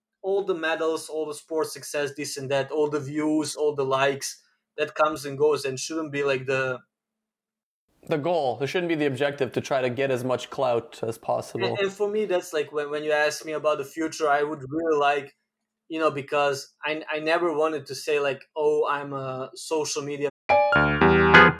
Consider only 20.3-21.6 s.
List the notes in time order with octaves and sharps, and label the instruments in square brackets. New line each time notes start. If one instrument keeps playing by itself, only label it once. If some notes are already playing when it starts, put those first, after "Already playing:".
[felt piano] D5 G#5 D7
[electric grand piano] D2 F6
[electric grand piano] E2 [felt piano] G3
[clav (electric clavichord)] F3 B3 G#4